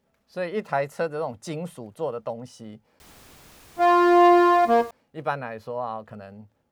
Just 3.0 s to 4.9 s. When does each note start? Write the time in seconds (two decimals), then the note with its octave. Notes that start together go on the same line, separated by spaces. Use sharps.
3.79 F4
4.68 A#3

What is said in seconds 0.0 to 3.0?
所以一台车的这种金属做的东西，